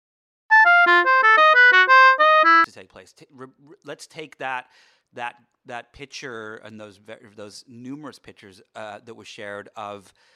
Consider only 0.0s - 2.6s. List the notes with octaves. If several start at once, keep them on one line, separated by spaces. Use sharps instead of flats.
A5
F5
F4
C5
A4
D#5
B4
F#4
C5
D#5
E4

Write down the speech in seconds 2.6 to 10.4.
to take place? T- re- re- let's take that that that picture and those ve- those numerous pictures uh, that was shared of